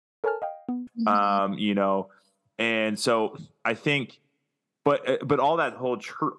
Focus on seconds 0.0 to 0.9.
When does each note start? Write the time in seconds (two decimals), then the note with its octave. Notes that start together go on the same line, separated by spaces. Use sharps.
0.24 A4 A#4 C#5 G#5 A5 F6
0.42 D#5 F5 G5
0.69 B3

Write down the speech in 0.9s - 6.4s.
um, you know, and so I think, but but all that holds true.